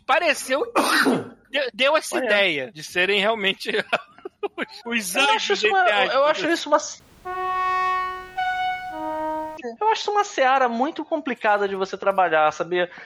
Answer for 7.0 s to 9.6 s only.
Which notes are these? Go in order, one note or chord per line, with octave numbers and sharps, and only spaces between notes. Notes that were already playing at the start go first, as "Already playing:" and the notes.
F#4
F#5
D#4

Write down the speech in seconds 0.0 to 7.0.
Pareceu que deu, deu essa Olha. ideia de serem realmente os Eu acho, isso uma, eu, acho isso uma,